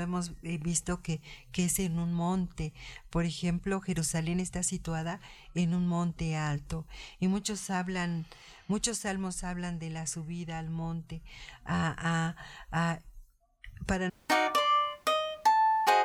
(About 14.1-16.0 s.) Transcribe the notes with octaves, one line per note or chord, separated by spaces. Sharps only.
D#4 F#4 D5 F5
D5 C6
D#5
A5
F#4 G#4 C5 D#5